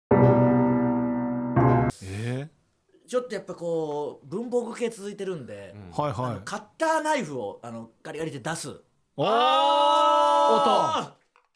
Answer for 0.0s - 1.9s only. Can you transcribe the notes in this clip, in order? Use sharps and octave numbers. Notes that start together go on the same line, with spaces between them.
C2 B2 G3
C#2 B2 G#3